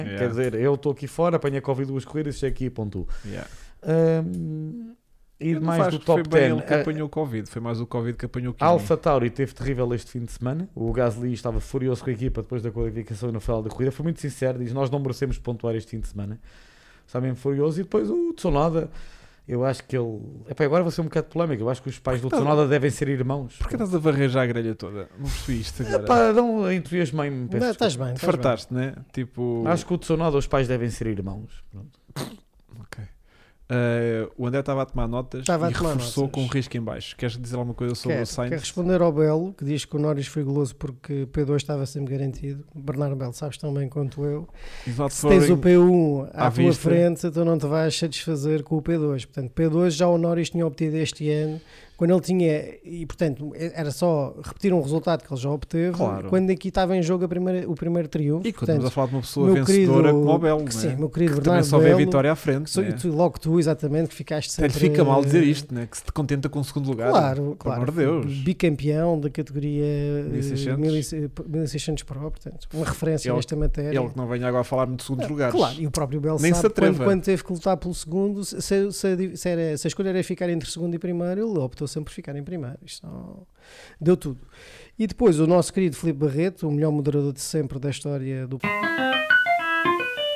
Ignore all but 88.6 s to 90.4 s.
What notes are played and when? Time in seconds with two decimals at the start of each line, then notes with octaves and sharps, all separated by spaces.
88.64 G#3
88.83 E4
88.98 C4
89.13 D#5
89.30 F#6
89.46 F5
89.59 E4
89.85 F4
90.00 B4
90.17 D5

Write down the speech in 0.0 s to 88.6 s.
Yeah. Quer dizer, eu estou aqui fora, apanhei Covid duas corridas, chego aqui e pontuo. Yeah. Hum, e mais do top bem 10. ele que a- apanhou o Covid. Foi mais o Covid que apanhou o Kimi. Alfa Tauri teve terrível este fim de semana. O Gasly estava furioso com a equipa depois da qualificação e no final da corrida. Foi muito sincero, diz: Nós não merecemos pontuar este fim de semana. Está mesmo furioso. E depois o Tsunoda, eu acho que ele. Epá, agora vou ser um bocado polémico. Eu acho que os pais do Tá- Tsunoda devem ser irmãos. Porquê estás a varrer já a grelha toda? Não percebi isto agora. Epá, Não, estás bem. Te estás bem. fartaste, né? Tipo. Acho que o Tsunoda, os pais devem ser irmãos. Pronto. Eh, o André estava a tomar notas Estava e tomar reforçou notas. com um risco em baixo. Queres dizer alguma coisa sobre Quer, o Sainz? quer responder ao Belo, que diz que o Norris foi goloso porque P2 estava sempre garantido. Bernardo Belo, sabes tão bem quanto eu. Se tens o throwing- P1 à, à tua vista. frente, tu não te vais satisfazer com o P2. Portanto, P2 já o Norris tinha obtido este ano, quando ele tinha, e portanto era só repetir um resultado que ele já obteve, Claro. quando aqui estava em jogo primeira, o primeiro triunfo. E quando estamos a portanto, falar de uma pessoa vencedora querido- como o Belo, que não sim, é? meu querido que também Bernardo só vê a vitória à frente. sou- não é? tu- logo tu, exatamente, que ficaste Até sempre... lhe fica mal dizer isto, né? que se te contenta com o segundo lugar. Claro, claro. Deus. Bicampeão da categoria eh, 1600. 1600 1600 Pro, portanto, uma referência Ele- nesta matéria. Ele que não venha agora a falar-me de segundos Ah, lugares. Claro, e o próprio Belo Nem se sabe quando, quando teve que lutar pelo segundo, se, se, se, se era- se a escolha era ficar entre segundo e primeiro, ele optou sempre ficar em primeiro. Isto não... Deu tudo. E depois o nosso querido Filipe Barreto, o melhor moderador de sempre da história do